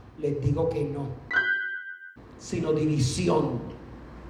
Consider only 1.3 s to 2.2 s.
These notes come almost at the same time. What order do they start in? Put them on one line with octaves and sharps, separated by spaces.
B6 F#6 G6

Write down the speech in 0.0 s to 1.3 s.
Les digo que no,